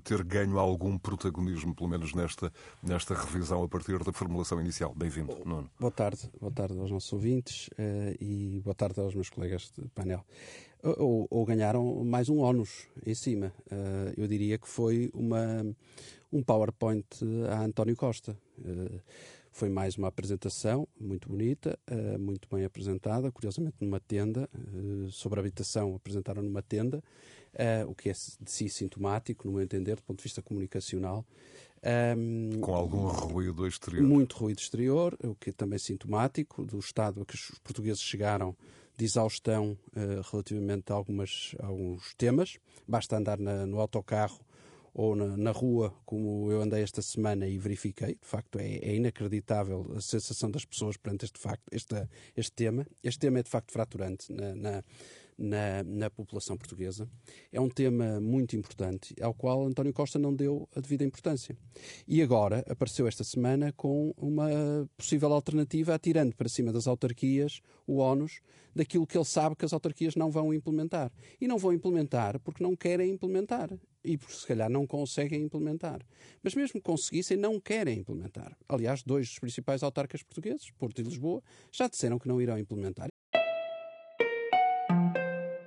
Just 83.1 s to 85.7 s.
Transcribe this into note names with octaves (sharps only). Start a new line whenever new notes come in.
E5
A#4
F#5
F3
C5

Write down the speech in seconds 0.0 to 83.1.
ter ganho algum protagonismo, pelo menos nesta, nesta revisão a partir da formulação inicial. Bem-vindo, Nuno. Boa tarde. Boa tarde aos nossos ouvintes uh, e boa tarde aos meus colegas de painel. Ou, ou ganharam mais um ónus em cima. eu diria que foi uma, um PowerPoint a António Costa. Uh, foi mais uma apresentação muito bonita, uh, muito bem apresentada, curiosamente numa tenda, uh, sobre habitação apresentaram numa tenda, o que é de si sintomático, no meu entender, do ponto de vista comunicacional. Um, ehm, Com algum ruído exterior. Muito ruído exterior, o que é também sintomático do estado a que os portugueses chegaram de exaustão relativamente a, algumas, a alguns temas. Basta andar na, no autocarro ou na, na, rua, como eu andei esta semana e verifiquei, de facto é, é inacreditável a sensação das pessoas perante este facto, este, este tema. Este tema é de facto fraturante na, na, na, na população portuguesa. É um tema muito importante, ao qual António Costa não deu a devida importância. E agora apareceu esta semana com uma possível alternativa, atirando para cima das autarquias o ónus daquilo que ele sabe que as autarquias não vão implementar. E não vão implementar porque não querem implementar e porque se calhar não conseguem implementar. Mas mesmo que conseguissem, não querem implementar. Aliás, dois dos principais autarcas portugueses, Porto e Lisboa, já disseram que não irão implementar.